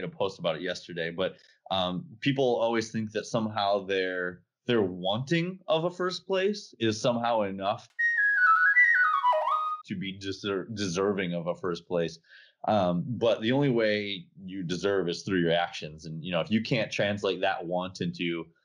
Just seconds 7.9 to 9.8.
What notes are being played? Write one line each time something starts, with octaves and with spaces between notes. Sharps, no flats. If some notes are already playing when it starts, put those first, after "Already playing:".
A#6
G#6
F#6
E6
F#6
G#6
B6
A#6
F#6
D#6
C#6
B5
D#5
A#5
C#6
D#6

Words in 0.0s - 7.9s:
a post about it yesterday, but um people always think that somehow their their wanting of a first place is somehow enough